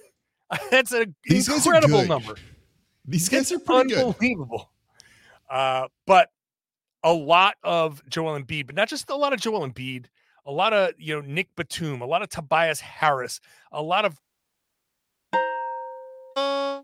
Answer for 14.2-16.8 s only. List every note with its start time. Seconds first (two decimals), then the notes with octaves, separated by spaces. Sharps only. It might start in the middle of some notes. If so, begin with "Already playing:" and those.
15.33 C5 A#5
16.36 C#4